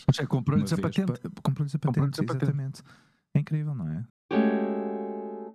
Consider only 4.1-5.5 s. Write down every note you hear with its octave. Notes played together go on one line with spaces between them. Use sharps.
G#3 A3 C#4 F#4 G4